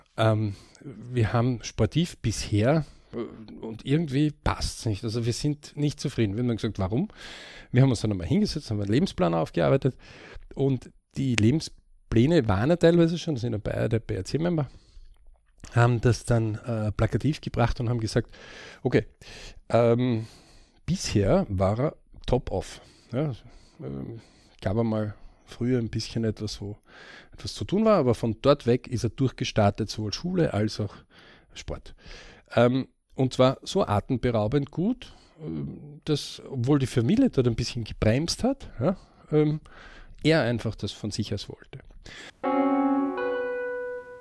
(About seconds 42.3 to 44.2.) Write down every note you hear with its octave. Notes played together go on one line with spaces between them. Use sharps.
C4 C#4 F#4
B4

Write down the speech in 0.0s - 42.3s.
Ähm, wir haben sportiv bisher äh, und irgendwie passt es nicht. Also wir sind nicht zufrieden. Wir haben gesagt, warum? Wir haben uns dann nochmal hingesetzt, haben einen Lebensplan aufgearbeitet und die Lebenspläne waren ja teilweise schon, sind ja beide BRC-Member, haben das dann äh, plakativ gebracht und haben gesagt, okay, ähm, bisher war er top off. Ja, ähm, gab einmal früher ein bisschen etwas, wo etwas zu tun war, aber von dort weg ist er durchgestartet, sowohl Schule als auch Sport. Ähm, und zwar so atemberaubend gut, ähm, dass, obwohl die Familie dort ein bisschen gebremst hat, ja, ähm, er einfach das von sich aus wollte.